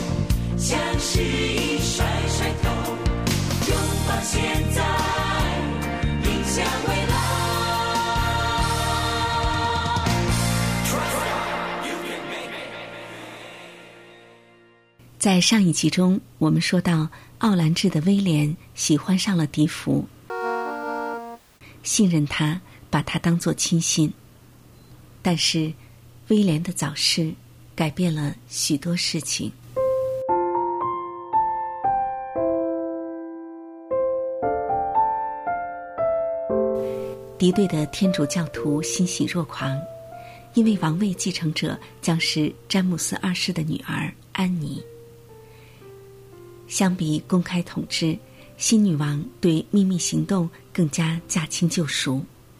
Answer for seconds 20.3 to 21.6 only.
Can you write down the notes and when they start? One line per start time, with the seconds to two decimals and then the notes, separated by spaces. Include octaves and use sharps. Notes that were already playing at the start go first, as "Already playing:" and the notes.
Already playing: F#4 A#4
20.43 A#3
20.65 D4
20.86 A#3